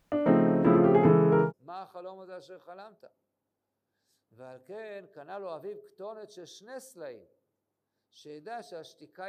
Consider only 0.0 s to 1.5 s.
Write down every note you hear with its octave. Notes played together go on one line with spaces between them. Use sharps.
D4
C#3 F3 A3 C4 D#4
C#3 F3 A3 C4 E4
F4
G4
G#4
C#3 E3 G#3 A4
A#4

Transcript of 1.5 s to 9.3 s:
מה החלום הזה אשר חלמת? ועל כן קנה לו אביו כתונת של שני סלעים, שידע שהשתיקה